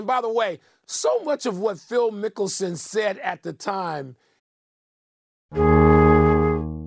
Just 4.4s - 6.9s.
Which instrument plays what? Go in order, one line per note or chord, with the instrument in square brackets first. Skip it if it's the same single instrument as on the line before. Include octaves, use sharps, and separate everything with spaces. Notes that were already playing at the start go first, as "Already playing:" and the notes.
[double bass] D#2 [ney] G#4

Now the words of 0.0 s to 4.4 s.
And by the way, so much of what Phil Mickelson said at the time